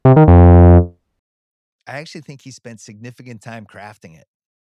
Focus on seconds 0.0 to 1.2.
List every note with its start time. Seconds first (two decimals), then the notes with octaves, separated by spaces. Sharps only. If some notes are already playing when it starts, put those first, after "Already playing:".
0.05 C3
0.16 D#3
0.28 F2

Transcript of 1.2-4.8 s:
I actually think he spent significant time crafting it.